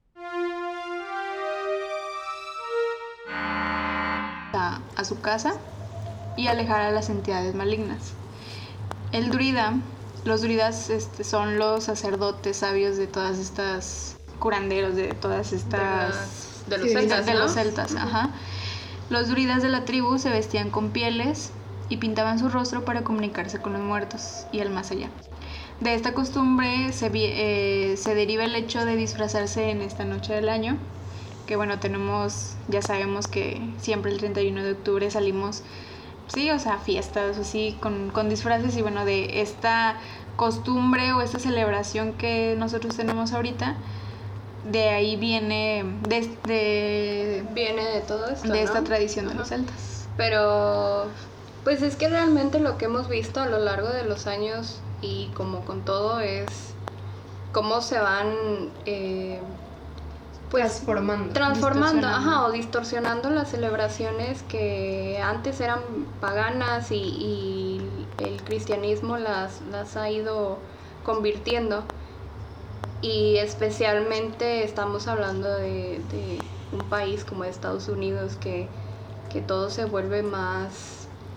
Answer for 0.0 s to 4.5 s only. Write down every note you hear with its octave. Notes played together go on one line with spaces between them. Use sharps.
F4
F5
G4
D#5
D6
E6
A#4
D#2 F3 G#3 D4 F#6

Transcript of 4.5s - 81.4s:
a, a su casa y alejar a las entidades malignas. El druida, los druidas este, son los sacerdotes sabios de todas estas curanderos, de todas estas De los Sí, celtas, de ¿no? los celtas, ajá. Los druidas de la tribu se vestían con pieles y pintaban su rostro para comunicarse con los muertos y el más allá. De esta costumbre se, eh, se deriva el hecho de disfrazarse en esta noche del año, que bueno, tenemos, ya sabemos que siempre el 31 de octubre salimos, sí, o sea, fiestas así, con, con disfraces y bueno, de esta costumbre o esta celebración que nosotros tenemos ahorita, de ahí viene, de, de, Viene de todo esto. de esta ¿no? tradición de los celtas. Pero, pues es que realmente lo que hemos visto a lo largo de los años y como con todo es cómo se van, eh, pues, Transformando. transformando, ajá, o distorsionando las celebraciones que antes eran paganas y, y el cristianismo las, las ha ido convirtiendo. Y especialmente estamos hablando de, de un país como Estados Unidos que, que todo se vuelve más